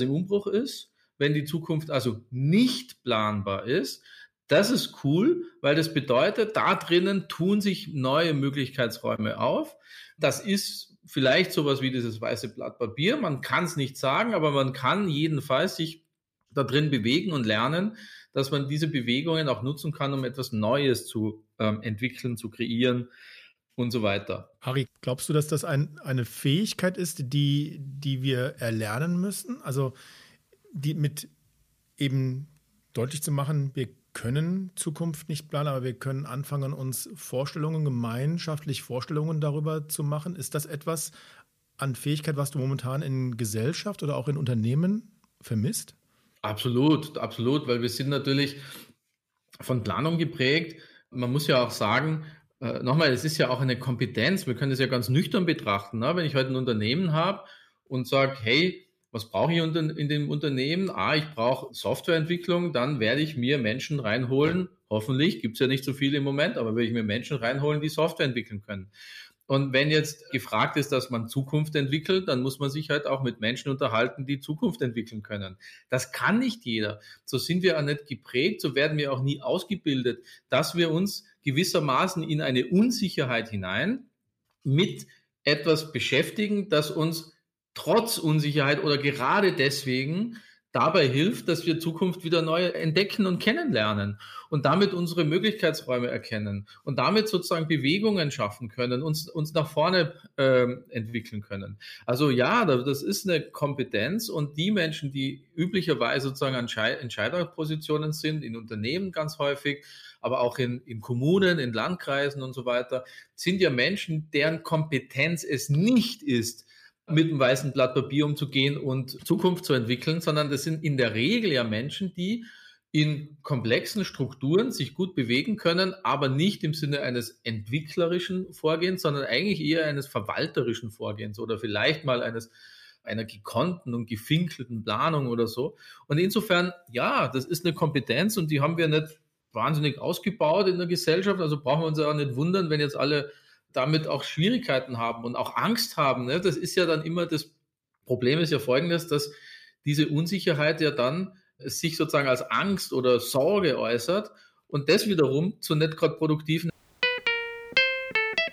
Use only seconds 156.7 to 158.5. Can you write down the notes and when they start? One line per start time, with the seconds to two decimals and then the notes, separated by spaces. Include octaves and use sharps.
157.03 B4
157.27 A#4
157.77 C5
158.15 A4
158.38 E5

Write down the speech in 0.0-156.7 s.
im Umbruch ist, wenn die Zukunft also nicht planbar ist, das ist cool, weil das bedeutet, da drinnen tun sich neue Möglichkeitsräume auf. Das ist vielleicht sowas wie dieses weiße Blatt Papier. Man kann es nicht sagen, aber man kann jedenfalls sich da drin bewegen und lernen, dass man diese Bewegungen auch nutzen kann, um etwas Neues zu ähm, entwickeln, zu kreieren und so weiter. Harry, glaubst du, dass das ein, eine Fähigkeit ist, die, die wir erlernen müssen? Also die mit eben deutlich zu machen, wir können Zukunft nicht planen, aber wir können anfangen, uns Vorstellungen, gemeinschaftlich Vorstellungen darüber zu machen. Ist das etwas an Fähigkeit, was du momentan in Gesellschaft oder auch in Unternehmen vermisst? Absolut, absolut, weil wir sind natürlich von Planung geprägt. Man muss ja auch sagen, äh, nochmal, es ist ja auch eine Kompetenz. Wir können es ja ganz nüchtern betrachten. Ne? Wenn ich heute ein Unternehmen habe und sage, hey, was brauche ich in dem Unternehmen? Ah, ich brauche Softwareentwicklung, dann werde ich mir Menschen reinholen. Hoffentlich gibt es ja nicht so viele im Moment, aber werde ich mir Menschen reinholen, die Software entwickeln können. Und wenn jetzt gefragt ist, dass man Zukunft entwickelt, dann muss man sich halt auch mit Menschen unterhalten, die Zukunft entwickeln können. Das kann nicht jeder. So sind wir auch nicht geprägt, so werden wir auch nie ausgebildet, dass wir uns gewissermaßen in eine Unsicherheit hinein mit etwas beschäftigen, das uns trotz Unsicherheit oder gerade deswegen dabei hilft, dass wir Zukunft wieder neu entdecken und kennenlernen und damit unsere Möglichkeitsräume erkennen und damit sozusagen Bewegungen schaffen können, uns, uns nach vorne äh, entwickeln können. Also ja, das ist eine Kompetenz und die Menschen, die üblicherweise sozusagen an Entscheiderpositionen sind, in Unternehmen ganz häufig, aber auch in, in Kommunen, in Landkreisen und so weiter, sind ja Menschen, deren Kompetenz es nicht ist, mit einem weißen Blatt Papier umzugehen und Zukunft zu entwickeln, sondern das sind in der Regel ja Menschen, die in komplexen Strukturen sich gut bewegen können, aber nicht im Sinne eines entwicklerischen Vorgehens, sondern eigentlich eher eines verwalterischen Vorgehens oder vielleicht mal eines einer gekonnten und gefinkelten Planung oder so. Und insofern, ja, das ist eine Kompetenz und die haben wir nicht wahnsinnig ausgebaut in der Gesellschaft. Also brauchen wir uns auch nicht wundern, wenn jetzt alle damit auch Schwierigkeiten haben und auch Angst haben. Ne? Das ist ja dann immer das Problem ist ja folgendes, dass diese Unsicherheit ja dann sich sozusagen als Angst oder Sorge äußert und das wiederum zu nicht gerade produktiven